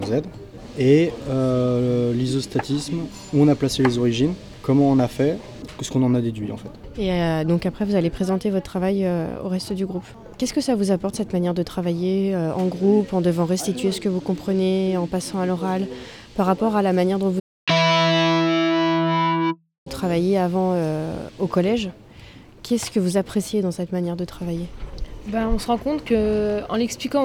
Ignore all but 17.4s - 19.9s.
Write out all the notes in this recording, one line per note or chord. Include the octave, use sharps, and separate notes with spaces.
E3 E4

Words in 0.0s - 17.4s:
Z. Et l'isostatisme, où on a placé les origines comment on a fait, ce qu'on en a déduit en fait. Et donc après, vous allez présenter votre travail au reste du groupe. Qu'est-ce que ça vous apporte cette manière de travailler en groupe, en devant restituer ce que vous comprenez, en passant à l'oral, par rapport à la manière dont vous